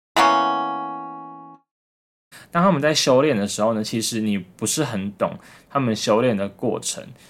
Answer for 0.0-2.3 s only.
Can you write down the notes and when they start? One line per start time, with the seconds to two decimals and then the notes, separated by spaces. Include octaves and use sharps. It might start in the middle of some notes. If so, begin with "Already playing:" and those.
0.16 E3 A#3 B3 C#4